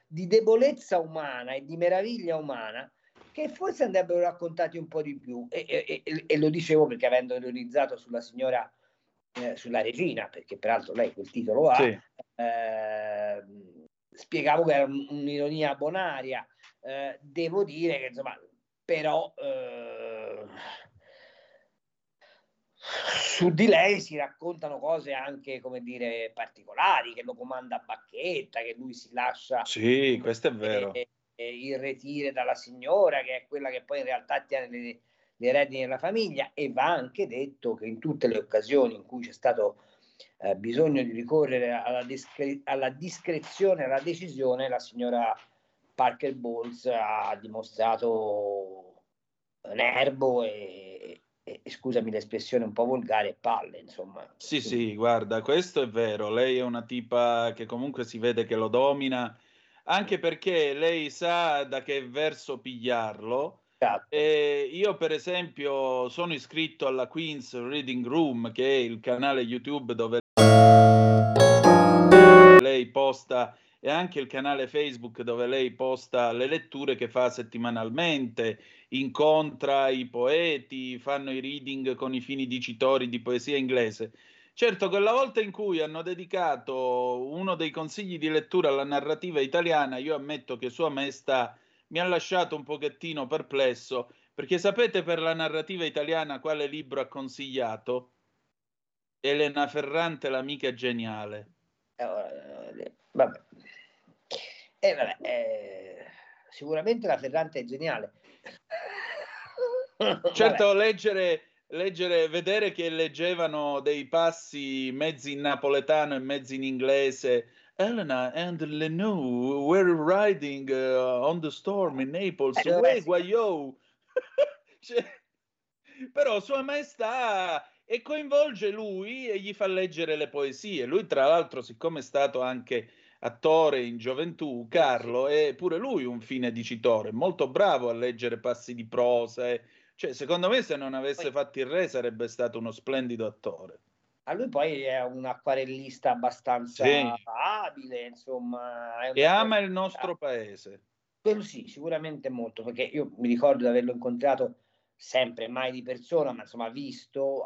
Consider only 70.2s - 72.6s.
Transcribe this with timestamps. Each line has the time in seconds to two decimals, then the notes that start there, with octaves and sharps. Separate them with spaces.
70.38 A2 D#4 E5 F5 C#6
71.36 A#1 C#5
71.64 G2 F3 D#4 G#5
72.12 G3 F#4 C#5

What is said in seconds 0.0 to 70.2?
di debolezza umana e di meraviglia umana che forse andrebbero raccontati un po' di più. E, e- e- e lo dicevo perché avendo ironizzato sulla signora, eh, sulla regina, perché peraltro lei quel titolo ha, sì. eh, spiegavo che era un- un'ironia bonaria. Eh, devo dire che insomma, però eh, su di lei si raccontano cose anche, come dire, particolari, che lo comanda a bacchetta, che lui si lascia Sì, questo è vero. eh, irretire dalla signora, che è quella che poi in realtà tiene le, le redini della famiglia, e va anche detto che in tutte le occasioni in cui c'è stato eh, bisogno di ricorrere alla, discre- alla discrezione, alla decisione, la signora Parker Bowles ha dimostrato nervo e e, e scusami l'espressione un po' volgare, palle, insomma. Sì, sì, guarda, questo è vero. Lei è una tipa che comunque si vede che lo domina, anche perché lei sa da che verso pigliarlo. Esatto. E io, per esempio, sono iscritto alla Queen's Reading Room, che è il canale YouTube dove